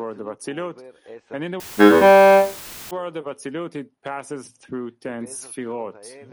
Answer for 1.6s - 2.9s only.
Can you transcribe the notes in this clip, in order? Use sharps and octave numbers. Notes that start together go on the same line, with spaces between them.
G#2
E2
G3